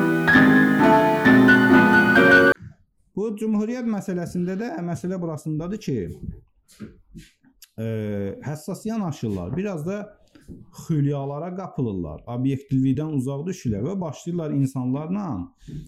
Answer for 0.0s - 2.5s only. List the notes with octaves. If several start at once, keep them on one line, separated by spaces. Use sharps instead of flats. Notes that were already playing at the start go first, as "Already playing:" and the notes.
Already playing: E3 G3 B3
G#6
D#3 G#3 C4 A6
D3 F3 A3
B2 G#3 C4 A6
F#6
A#2 F3 G#3 B3
F#6
C#3 F#3 A#3 G6
F#6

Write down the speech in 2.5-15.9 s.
Bu cümhuriyyət məsələsində də məsələ burasındadır ki, e, həssas yanaşırlar. Biraz da xülyalara qapılırlar. Obyektivlikdən uzaq düşürlər və başlayırlar insanlarla